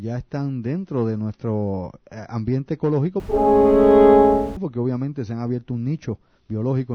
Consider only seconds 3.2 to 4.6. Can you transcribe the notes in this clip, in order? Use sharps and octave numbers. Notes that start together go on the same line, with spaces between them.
G#3 A3 C#4 G#4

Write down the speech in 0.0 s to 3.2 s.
ya están dentro de nuestro eh, ambiente ecológico